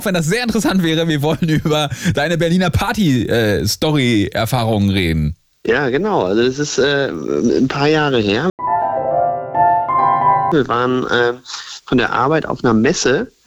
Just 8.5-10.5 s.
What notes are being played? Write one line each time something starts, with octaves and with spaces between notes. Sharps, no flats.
B5
F5 A5
E5 G5
C5 E5
D5 F5
F5 A5
C6
G5 B5
G5 B5